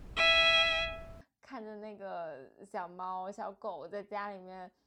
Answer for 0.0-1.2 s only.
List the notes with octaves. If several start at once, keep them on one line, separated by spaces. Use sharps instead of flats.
E5 G#5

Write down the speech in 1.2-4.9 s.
看着那个小猫小狗在家里面。